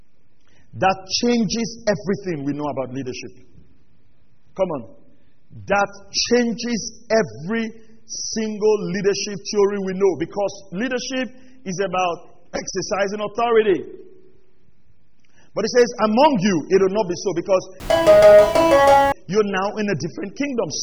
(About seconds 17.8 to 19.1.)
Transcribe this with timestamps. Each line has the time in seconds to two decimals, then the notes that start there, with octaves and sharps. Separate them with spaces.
17.90 E4
18.07 G#3
18.22 G#3
18.38 E4
18.55 E4
18.71 C#4
18.87 C#4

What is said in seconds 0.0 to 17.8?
That changes everything we know about leadership. Come on. That changes every single leadership theory we know because leadership is about exercising authority. But it says, among you, it will not be so because